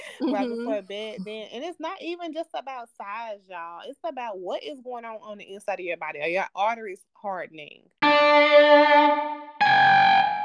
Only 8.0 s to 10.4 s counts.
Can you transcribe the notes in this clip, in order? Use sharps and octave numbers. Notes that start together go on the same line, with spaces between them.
D4
G5 G#5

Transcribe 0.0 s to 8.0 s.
right mm-hmm. before bed. Then, and it's not even just about size, y'all. It's about what is going on on the inside of your body. Are your arteries hardening?